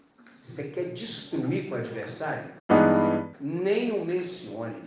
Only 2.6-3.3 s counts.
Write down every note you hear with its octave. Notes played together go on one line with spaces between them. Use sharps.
G2 E3 G#3 B3 D#4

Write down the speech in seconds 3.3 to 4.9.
Nem o mencione.